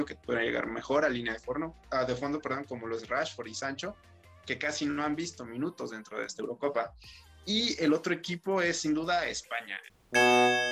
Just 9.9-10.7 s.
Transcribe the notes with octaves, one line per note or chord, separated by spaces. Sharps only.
B2 G#6 C#7 E7 G7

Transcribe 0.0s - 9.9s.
que te podrían llegar mejor a línea de, fondo, ah, de fondo, perdón, como los Rashford y Sancho, que casi no han visto minutos dentro de esta Eurocopa. Y el otro equipo es sin duda España.